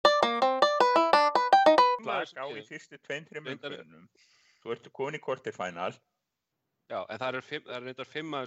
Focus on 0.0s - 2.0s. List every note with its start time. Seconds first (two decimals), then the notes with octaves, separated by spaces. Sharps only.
0.05 D5
0.23 A#3
0.42 C4
0.62 D5
0.80 B4
0.96 E4
1.13 D4
1.35 B4
1.53 G5
1.66 D#4
1.78 B4